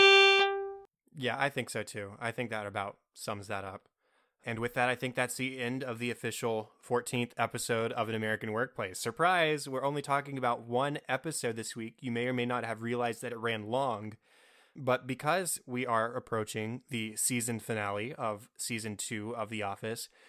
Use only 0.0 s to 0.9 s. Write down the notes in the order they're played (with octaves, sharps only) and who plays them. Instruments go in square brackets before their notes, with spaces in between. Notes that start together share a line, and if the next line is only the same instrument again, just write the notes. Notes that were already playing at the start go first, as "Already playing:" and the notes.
Already playing: [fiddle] G4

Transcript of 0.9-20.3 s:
Yeah, I think so too. I think that about sums that up. And with that, I think that's the end of the official 14th episode of An American Workplace. Surprise! We're only talking about one episode this week. You may or may not have realized that it ran long. But because we are approaching the season finale of season two of The Office,